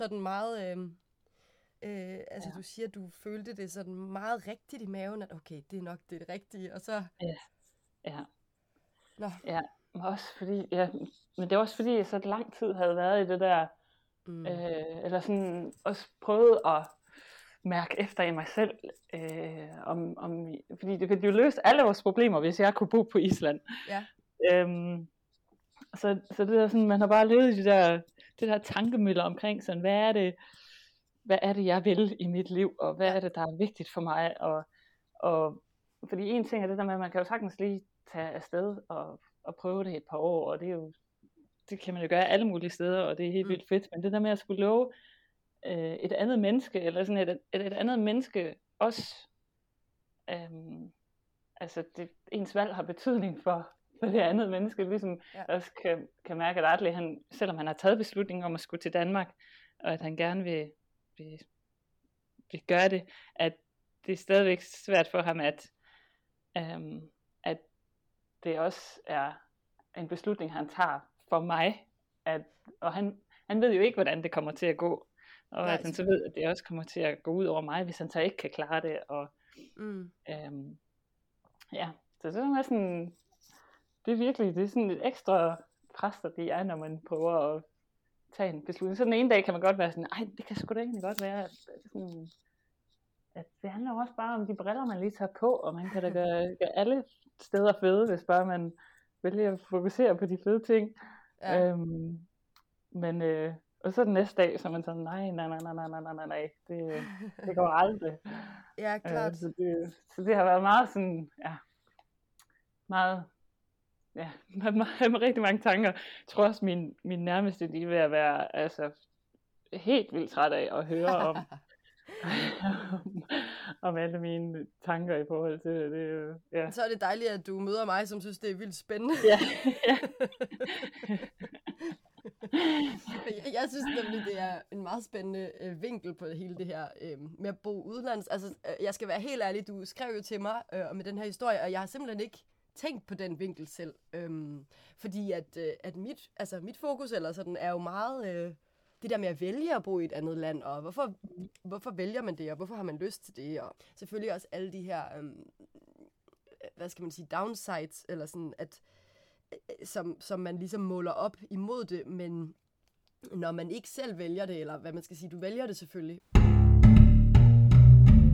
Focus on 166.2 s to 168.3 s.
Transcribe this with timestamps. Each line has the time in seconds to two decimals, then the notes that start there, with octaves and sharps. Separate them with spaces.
166.35 C#2 G#2
166.83 A2 D3
166.96 D1
167.35 A#2
167.71 C2 B2
168.06 F#1 D2